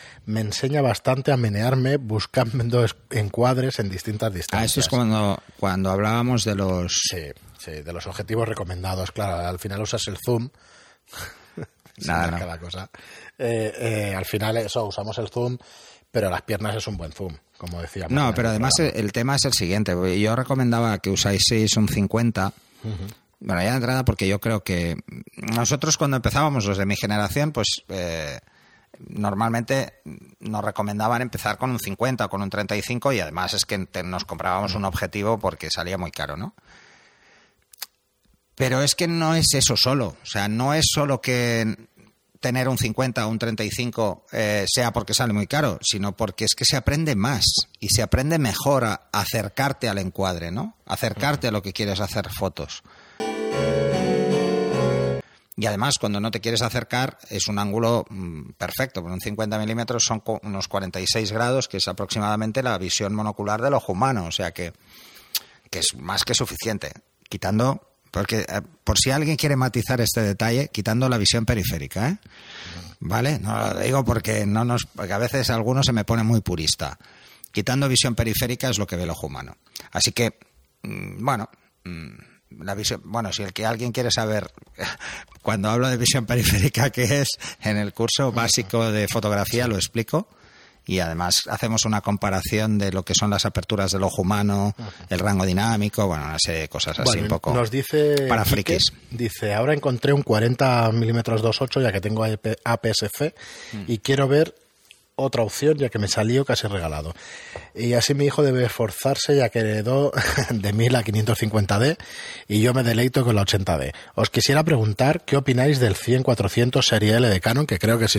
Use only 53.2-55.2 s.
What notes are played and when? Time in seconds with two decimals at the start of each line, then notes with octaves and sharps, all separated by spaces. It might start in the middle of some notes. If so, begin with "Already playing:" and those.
Already playing: E3 A3 D4 G4
53.51 D#2 C#3 E3 A3 C#4
53.90 G2 D3 F#3 B3 D4
54.29 F#2 D3 F3 A#3 D4
54.69 C2 B2 G#3 C#4